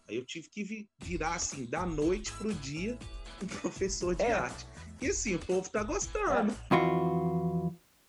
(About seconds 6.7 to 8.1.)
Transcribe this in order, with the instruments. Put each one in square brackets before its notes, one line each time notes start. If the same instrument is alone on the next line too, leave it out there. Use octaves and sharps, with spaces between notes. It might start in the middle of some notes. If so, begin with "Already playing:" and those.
[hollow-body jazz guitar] F2 E3 F4 F#4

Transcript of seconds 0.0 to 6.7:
Aí eu tive que virar assim, da noite pro dia, um professor de é. arte. E assim, o povo tá gostando.